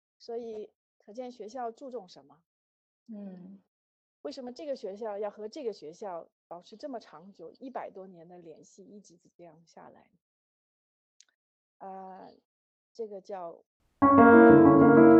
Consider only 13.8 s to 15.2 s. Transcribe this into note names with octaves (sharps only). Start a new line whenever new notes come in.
C#4
A#3
E4
D3
C#4
A#3
E4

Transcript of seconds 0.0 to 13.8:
所以可见学校注重什么？嗯。为什么这个学校要和这个学校保持这么长久一百多年的联系，一直这样下来？啊，这个叫